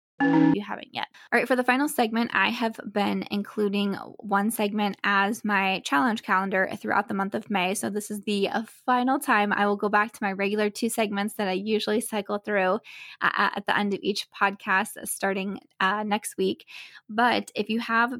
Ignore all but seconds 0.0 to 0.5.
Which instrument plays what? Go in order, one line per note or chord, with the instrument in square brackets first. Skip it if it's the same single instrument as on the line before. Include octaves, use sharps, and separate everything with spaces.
[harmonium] E3 [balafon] C#4
[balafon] D#4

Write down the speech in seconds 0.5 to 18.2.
you haven't yet. All right, for the final segment, I have been including one segment as my challenge calendar throughout the month of May. So this is the uh, final time I will go back to my regular two segments that I usually cycle through uh, at the end of each podcast starting uh, next week. But if you have